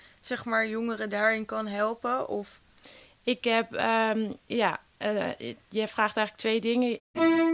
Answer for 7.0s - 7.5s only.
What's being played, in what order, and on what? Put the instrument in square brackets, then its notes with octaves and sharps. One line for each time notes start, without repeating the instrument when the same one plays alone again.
[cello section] E4